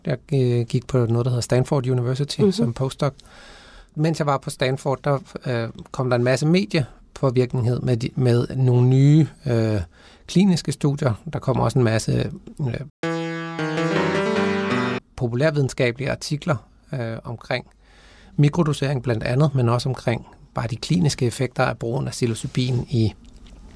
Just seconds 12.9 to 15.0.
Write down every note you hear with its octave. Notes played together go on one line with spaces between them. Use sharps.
E3
D#3
E3
G3
F#2 F#3
G3
A3
G2 G3
B2 B3